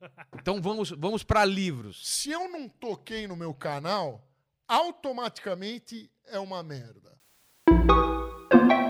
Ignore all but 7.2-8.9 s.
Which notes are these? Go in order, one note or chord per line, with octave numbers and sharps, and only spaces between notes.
A#1 E4
G4 B4 G#5 C#6 D#6
A#3 B3 F4 C5 C#5
E5 G5 C#6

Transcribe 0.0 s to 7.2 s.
Então vamos, vamos para livros. Se eu não toquei no meu canal, automaticamente é uma merda.